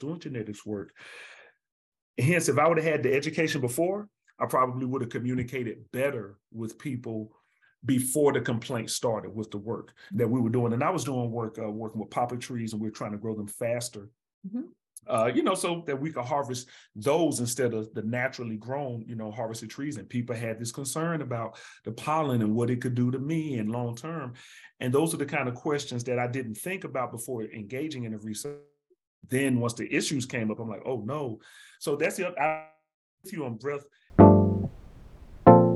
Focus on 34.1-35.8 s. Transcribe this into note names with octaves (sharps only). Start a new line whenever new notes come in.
G2 F3 A3 D4
A#2 F3 C4 F4 A4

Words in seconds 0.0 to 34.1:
doing genetics work hence if i would have had the education before i probably would have communicated better with people before the complaint started with the work that we were doing. And I was doing work uh, working with poplar trees, and we were trying to grow them faster. Mm-hmm. Uh, you know, so that we could harvest those instead of the naturally grown, you know, harvested trees. And people had this concern about the pollen and what it could do to me and long term. And those are the kind of questions that I didn't think about before engaging in the research. Then once the issues came up, I'm like, oh no. So that's the I you on breath